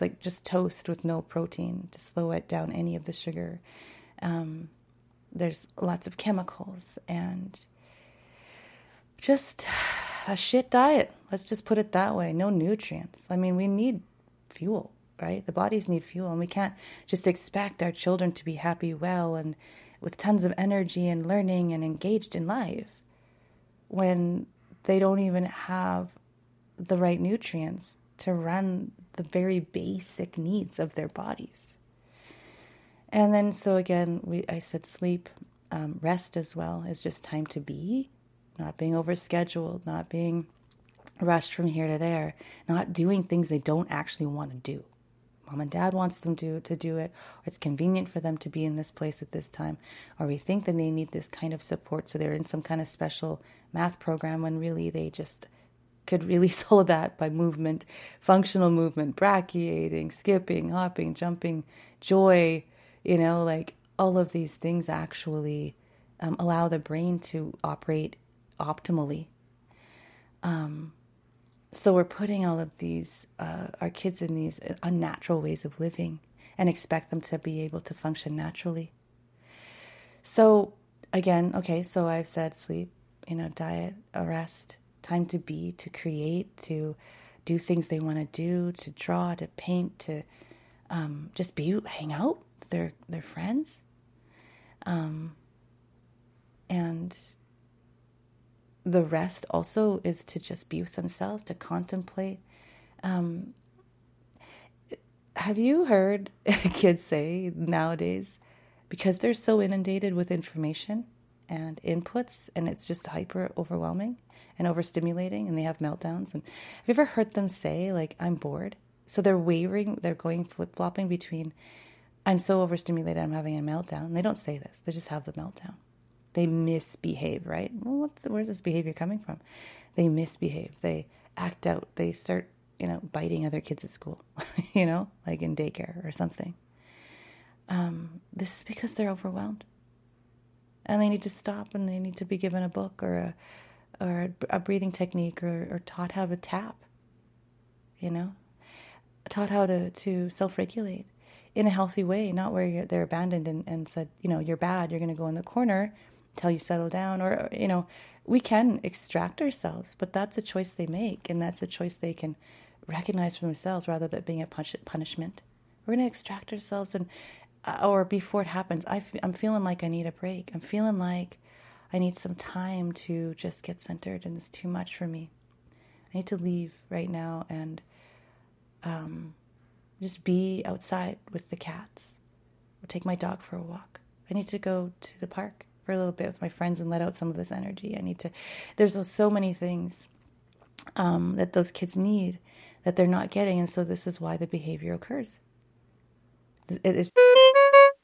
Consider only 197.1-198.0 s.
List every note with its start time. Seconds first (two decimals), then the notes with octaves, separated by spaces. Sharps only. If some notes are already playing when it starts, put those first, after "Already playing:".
197.17 B4
197.35 C5
197.54 C#5
197.73 C#5